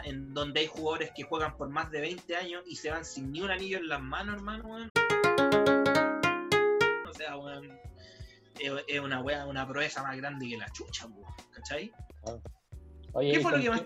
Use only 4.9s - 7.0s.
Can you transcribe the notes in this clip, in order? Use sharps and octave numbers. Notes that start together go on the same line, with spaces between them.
A#4
G#4
F4
C#4
G#3
C#4
C#4
D#4
F4
G#4
A#4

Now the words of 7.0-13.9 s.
o sea, weón, es, una wea, una proeza más grande que la chucha, weón, ¿cachai? Oye, ¿Qué fue lo que más